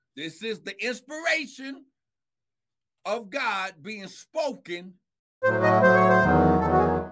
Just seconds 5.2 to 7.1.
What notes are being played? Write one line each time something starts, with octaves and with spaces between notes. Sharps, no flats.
A2 F#3 C5
D#5
A2 F#3 C5
C#5
C5
E2 D#3 F#3
E2 D#3 F#3 A4
F#4
G#4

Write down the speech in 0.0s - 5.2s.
this is the inspiration of God being spoken